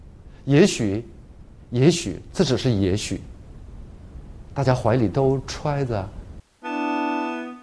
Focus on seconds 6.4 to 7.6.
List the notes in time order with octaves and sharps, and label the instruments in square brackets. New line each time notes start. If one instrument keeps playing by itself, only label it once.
[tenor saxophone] B3 [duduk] D4 [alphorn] E4 [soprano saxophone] A5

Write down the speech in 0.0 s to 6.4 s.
也许。也许这只是也许，大家怀里都揣着